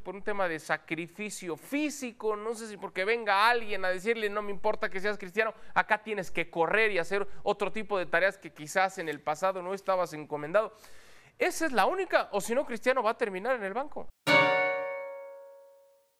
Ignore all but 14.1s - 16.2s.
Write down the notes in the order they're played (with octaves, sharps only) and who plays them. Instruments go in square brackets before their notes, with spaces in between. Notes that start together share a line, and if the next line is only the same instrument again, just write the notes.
[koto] A#4 C#5 D5 F#5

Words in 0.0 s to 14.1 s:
por un tema de sacrificio físico, no sé si porque venga alguien a decirle no me importa que seas cristiano, acá tienes que correr y hacer otro tipo de tareas que quizás en el pasado no estabas encomendado. Esa es la única, o si no, Cristiano va a terminar en el banco.